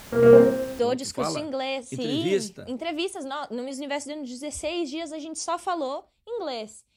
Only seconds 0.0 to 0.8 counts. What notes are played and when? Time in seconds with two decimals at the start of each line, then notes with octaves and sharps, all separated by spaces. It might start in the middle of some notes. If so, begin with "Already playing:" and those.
0.12 A#3
0.23 A#3
0.33 C4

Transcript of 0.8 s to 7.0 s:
tu discurso fala? em inglês, sim. Entrevista? Entrevistas. No, no Miss Universo, durante 16 dias, a gente só falou inglês.